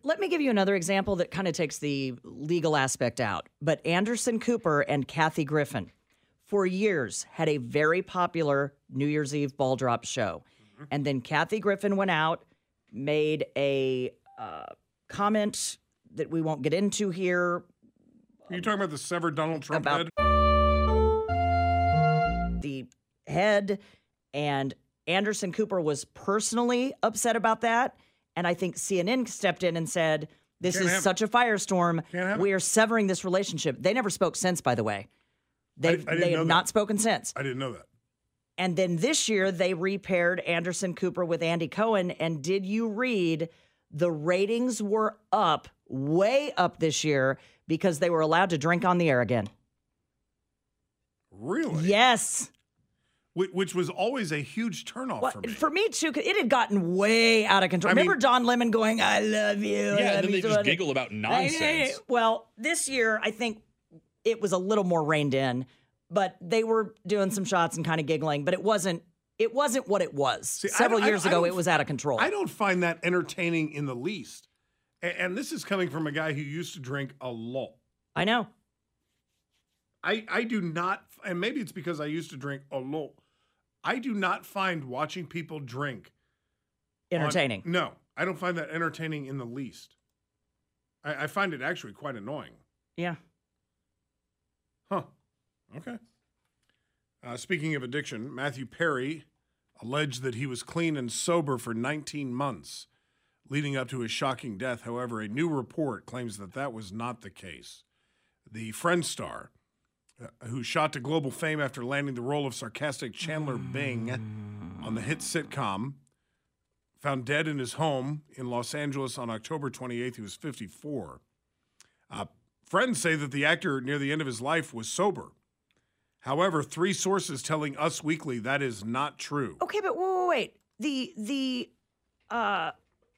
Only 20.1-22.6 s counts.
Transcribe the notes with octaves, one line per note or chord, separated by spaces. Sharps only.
D2 D5
A4
F2 F5
D#3
A#1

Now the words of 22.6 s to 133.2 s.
the head. And Anderson Cooper was personally upset about that. And I think CNN stepped in and said, This Can't is have- such a firestorm. We are severing this relationship. They never spoke since, by the way. They, they have that. not spoken since. I didn't know that. And then this year, they repaired Anderson Cooper with Andy Cohen. And did you read the ratings were up, way up this year because they were allowed to drink on the air again? Really? Yes. Which, was always a huge turnoff Well, for me. for me too, it had gotten way out of control. I mean- Remember Don Lemon going, "I love you." Yeah, love and then they just much." giggle about nonsense. Well, this year I think it was a little more reined in, but they were doing some shots and kind of giggling, but it wasn't. It wasn't what it was I several years ago. It was out of control. I don't find that entertaining in the least. A- And, this is coming from a guy who used to drink a lot. I know. I, I do not, and maybe it's because I used to drink a lot. I do not find watching people drink on- Entertaining. no, I don't find that entertaining in the least. I, I find it actually quite annoying. yeah. Huh. Okay. Uh, speaking of addiction, Matthew Perry alleged that he was clean and sober for 19 months leading up to his shocking death. However, a new report claims that that was not the case. The Friend star, who shot to global fame after landing the role of sarcastic Chandler Bing on the hit sitcom, found dead in his home in Los Angeles on October 28th. He was 54. Uh, friends say that the actor near the end of his life was sober. However, three sources telling Us Weekly that is not true. Okay, but wait, wait, wait. The the uh,